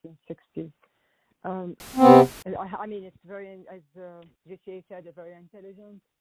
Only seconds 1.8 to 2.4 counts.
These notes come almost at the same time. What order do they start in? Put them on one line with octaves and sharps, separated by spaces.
C4 B3 C3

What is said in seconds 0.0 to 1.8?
in '60s. Um,